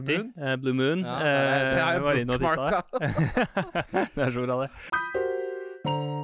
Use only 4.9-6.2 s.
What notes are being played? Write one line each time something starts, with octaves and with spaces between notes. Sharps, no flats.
B5 D#6 G6 B6
F#4 G4 A#4 C5
D3 C5 A#5 F7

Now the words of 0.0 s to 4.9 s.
Blue. Moon? Eh, Blue Moon. Ja, det er- Eh, jo bookmarka. det er så bra, det.